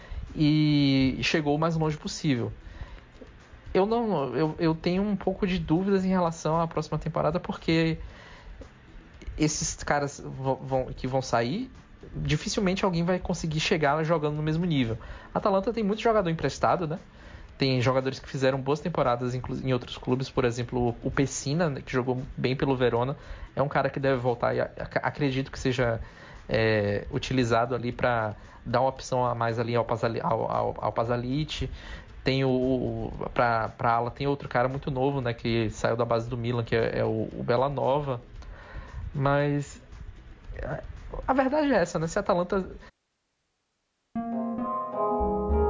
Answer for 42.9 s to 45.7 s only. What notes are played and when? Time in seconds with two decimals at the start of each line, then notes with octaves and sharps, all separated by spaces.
44.16 A#3
44.32 C3
44.58 B3 F4 D#5
44.92 C3 E3 G#3
45.20 C2
45.49 D2 C#3 G#4 A#4